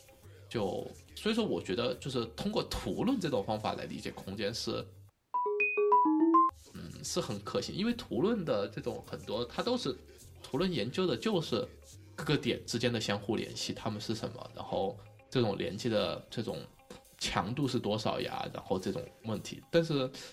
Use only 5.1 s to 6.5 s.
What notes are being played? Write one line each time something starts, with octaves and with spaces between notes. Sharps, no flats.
B5
G#4
D#7
G#4
B5
D#4
E4
C6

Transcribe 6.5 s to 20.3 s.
嗯是很可行，因为图论的这种很多它都是图论研究的就是各个点之间的相互联系，它们是什么，然后这种连接的这种强度是多少呀，然后这种问题，但是。